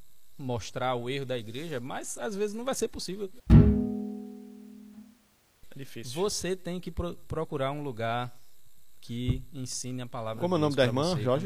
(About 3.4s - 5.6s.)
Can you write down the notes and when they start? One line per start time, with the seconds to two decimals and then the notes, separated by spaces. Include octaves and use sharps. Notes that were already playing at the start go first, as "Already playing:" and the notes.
3.50 G#3 B3